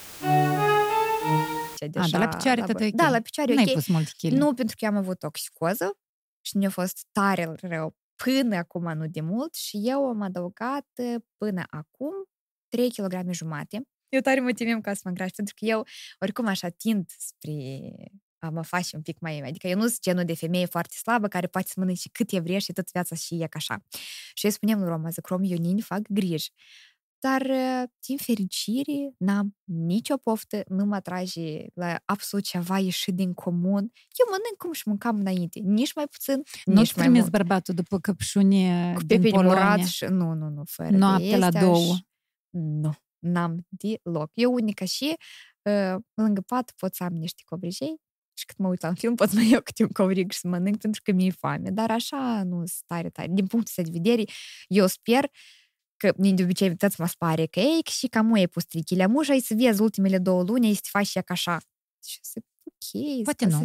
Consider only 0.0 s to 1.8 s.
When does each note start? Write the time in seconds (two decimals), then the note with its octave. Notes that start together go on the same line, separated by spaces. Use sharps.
0.22 D3 F#4
0.56 G#4
0.89 A4
1.23 D#3 A#4